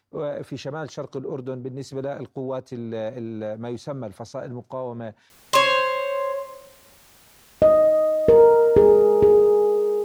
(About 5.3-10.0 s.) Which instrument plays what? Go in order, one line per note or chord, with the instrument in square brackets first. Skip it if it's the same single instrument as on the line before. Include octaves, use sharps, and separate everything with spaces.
[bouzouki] C5 C#5
[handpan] D#5
A#4
G#4
G#4